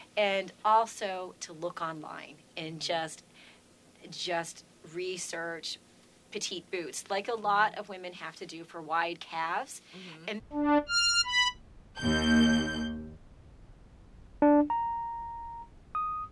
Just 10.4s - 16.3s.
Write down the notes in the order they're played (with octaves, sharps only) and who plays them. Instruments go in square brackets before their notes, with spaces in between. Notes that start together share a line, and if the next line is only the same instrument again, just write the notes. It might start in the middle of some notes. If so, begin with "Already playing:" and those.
[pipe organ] D4
F6
B5
[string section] D#2 G6
[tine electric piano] D4
A#5
D#6